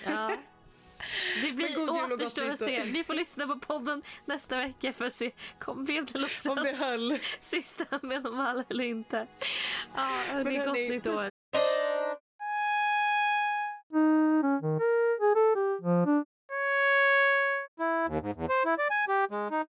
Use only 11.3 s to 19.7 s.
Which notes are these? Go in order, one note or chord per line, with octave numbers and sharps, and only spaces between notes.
D4 D#4 C5
G#5
D#4
C#4
D#3
A#4
G#4
A4
G4
F3
D4
C#5
E4
D#2
G#2
E2
C5
E4
D5
G#5
G4
G#3
D#4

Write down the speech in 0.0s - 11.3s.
Ja. Det blir gott återstår att nytt se. Vi får lyssna på podden nästa vecka för att se kom Om det höll. sista med dem alla eller inte. Ja, hörni, Men gott hörni, nytt puss år.